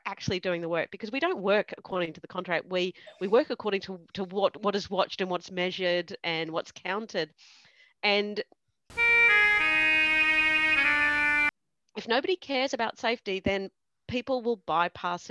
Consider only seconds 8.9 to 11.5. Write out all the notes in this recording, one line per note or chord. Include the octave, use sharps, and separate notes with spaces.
A#4
G#4
D#4
C#4
D4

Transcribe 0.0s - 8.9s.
actually doing the work because we don't work according to the contract we we work according to, to what what is watched and what's measured and what's counted and